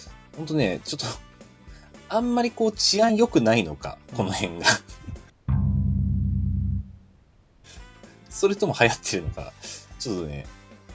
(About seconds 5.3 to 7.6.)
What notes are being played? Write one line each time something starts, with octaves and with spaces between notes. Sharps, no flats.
F#1 C2